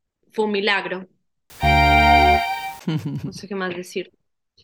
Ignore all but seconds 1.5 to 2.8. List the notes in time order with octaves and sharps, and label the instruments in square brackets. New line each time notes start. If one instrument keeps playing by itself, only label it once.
[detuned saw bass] D2 [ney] F5 [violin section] G5 A#5 D7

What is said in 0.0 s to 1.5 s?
fue un milagro,